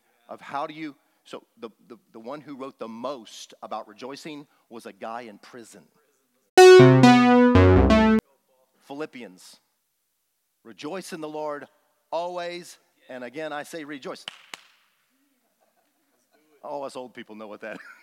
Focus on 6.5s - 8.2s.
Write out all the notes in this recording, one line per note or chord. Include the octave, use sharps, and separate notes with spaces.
F#4
C3
B3
F#2
C2
A3